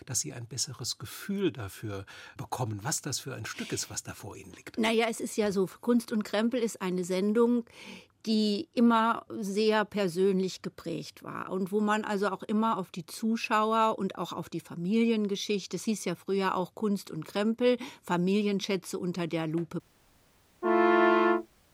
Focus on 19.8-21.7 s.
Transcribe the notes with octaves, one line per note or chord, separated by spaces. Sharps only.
A3 E4 F4